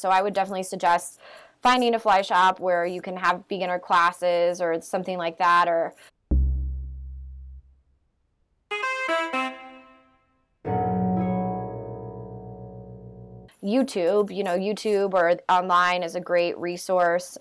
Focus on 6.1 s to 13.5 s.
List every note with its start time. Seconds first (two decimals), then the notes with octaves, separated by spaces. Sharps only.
6.31 C2
8.71 G#4
8.83 C5
9.08 E4
9.32 C4
10.65 B1 G2 A#2 F#3 C#4 F#5
11.16 E4 G#4 C#5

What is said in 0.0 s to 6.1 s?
So I would definitely suggest finding a fly shop where you can have beginner classes or something like that, or